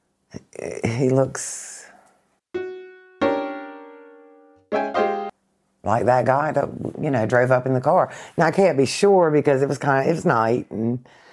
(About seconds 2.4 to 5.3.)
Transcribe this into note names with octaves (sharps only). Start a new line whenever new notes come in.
F#4
C#4 D4 G4 A#4 C#5
G#3 C#4 E5 G5 G#5
G#3 F4 G4 C5 D#5 F5